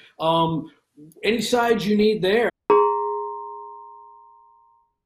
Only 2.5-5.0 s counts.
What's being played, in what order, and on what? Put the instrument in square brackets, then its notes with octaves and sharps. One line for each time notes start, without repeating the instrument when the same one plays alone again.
[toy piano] G#4 [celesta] A#5 C6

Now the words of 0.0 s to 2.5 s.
Um, any sides you need there?